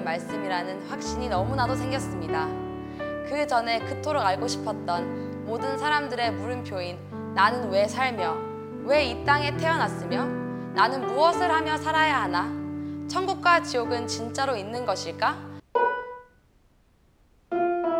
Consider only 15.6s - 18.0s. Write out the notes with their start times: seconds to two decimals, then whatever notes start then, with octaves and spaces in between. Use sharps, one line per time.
15.75 B4
17.52 F4
17.84 E4